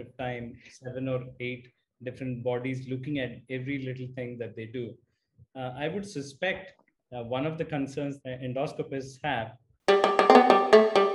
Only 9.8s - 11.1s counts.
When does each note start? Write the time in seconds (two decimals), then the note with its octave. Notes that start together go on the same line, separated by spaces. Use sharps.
9.88 G3
10.04 G3
10.19 G3
10.30 C4
10.35 B3
10.50 G3
10.73 A3
10.96 G3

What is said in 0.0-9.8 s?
of time seven or eight different bodies looking at every little thing that they do. Uh, I would suspect uh, one of the concerns that endoscopists have